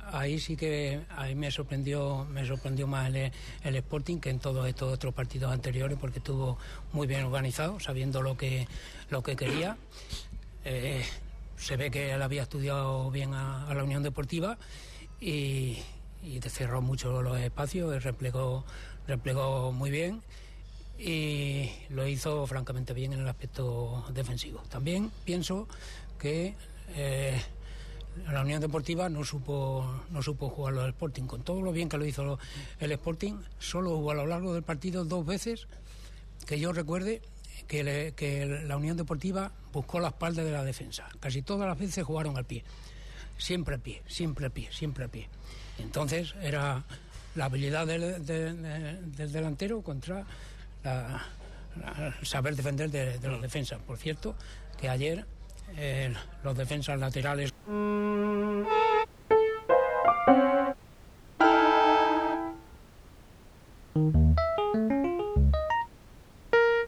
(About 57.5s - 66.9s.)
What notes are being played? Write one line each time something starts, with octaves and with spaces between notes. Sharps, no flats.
G#3
A4 A#4
A4
B4 C5 D#5 F5 G#5 C6
F5 D6
C4 C#4 F#5
D#4 E4 A4 G5 G#5 F6
D#3
D#2
E5
G#4
A3
C#4
F4
G#4
C#2
D#5
A#5
A#4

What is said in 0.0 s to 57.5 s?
ahí sí que ahí me sorprendió, me sorprendió más el, el Sporting que en todos estos otros partidos anteriores, porque estuvo muy bien organizado, sabiendo lo que, lo que quería. Eh, se ve que él había estudiado bien a, la Unión Deportiva y, y, cerró mucho los espacios, replegó, replegó muy bien y lo hizo francamente bien en el aspecto defensivo. También pienso que eh, la Unión Deportiva no supo, no supo jugarlo al Sporting. Con todo lo bien que lo hizo el Sporting, solo hubo a lo largo del partido dos veces que yo recuerde que, que, la Unión Deportiva buscó la espalda de la defensa. Casi todas las veces jugaron al pie. Siempre al pie, siempre al pie, siempre al pie. Entonces era la habilidad del, de, de, del delantero contra la, saber defender de, de los defensas. Por cierto, que ayer eh, los defensas laterales